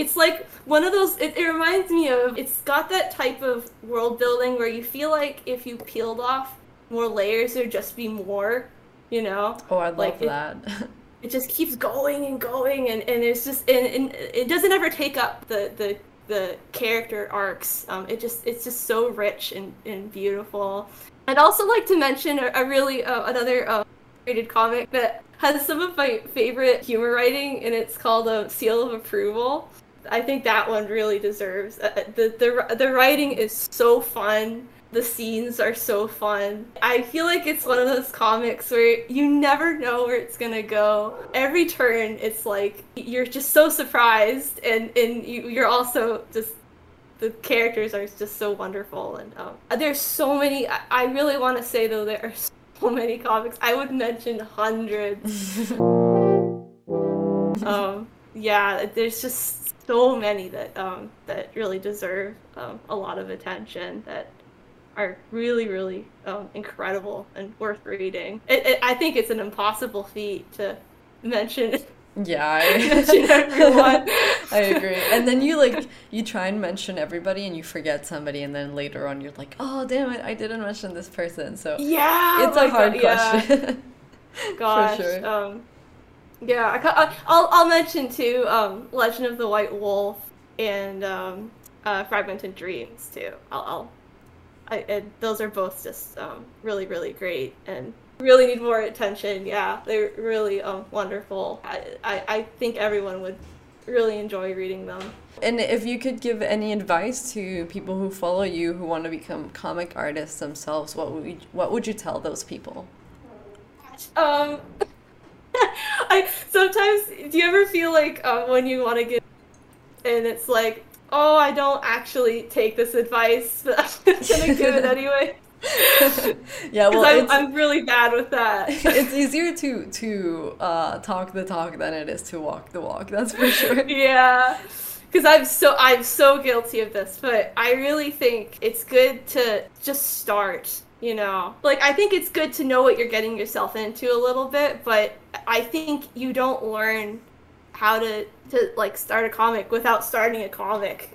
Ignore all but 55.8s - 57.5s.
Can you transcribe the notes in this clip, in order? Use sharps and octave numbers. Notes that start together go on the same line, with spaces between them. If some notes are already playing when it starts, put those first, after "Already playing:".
Already playing: A#2 F3
G4
G2 E3 G3 G4